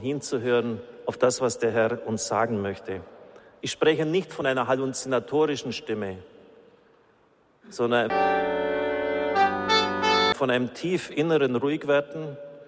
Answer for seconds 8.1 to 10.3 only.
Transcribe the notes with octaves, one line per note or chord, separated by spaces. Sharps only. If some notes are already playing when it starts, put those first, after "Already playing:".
Already playing: F#2 F#3 A3 D4 G4
G2 F#3 B3 G4
A4
A4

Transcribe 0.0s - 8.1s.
hinzuhören auf das, was der Herr uns sagen möchte. Ich spreche nicht von einer halluzinatorischen Stimme, sondern